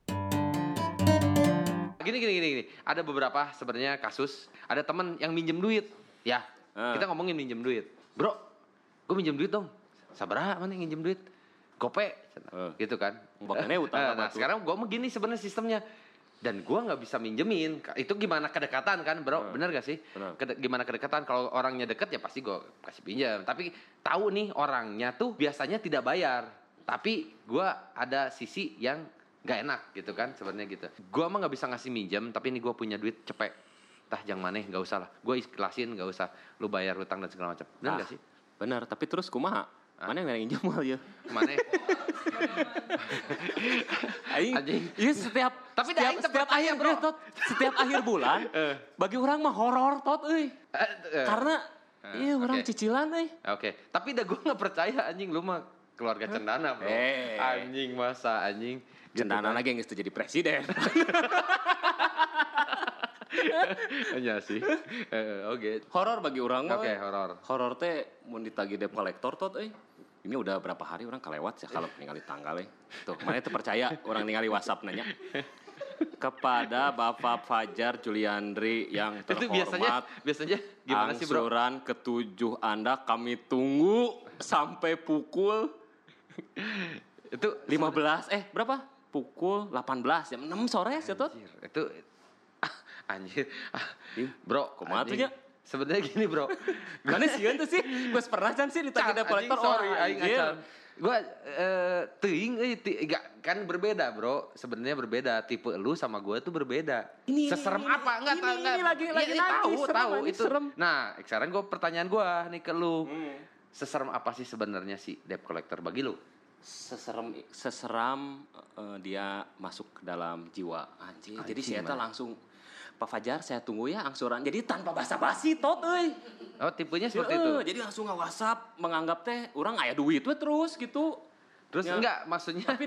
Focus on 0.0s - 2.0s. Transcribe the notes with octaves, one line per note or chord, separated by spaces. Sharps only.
G2
D3
F3
G2 E4
G2
D#4
D3
D4
F3
G2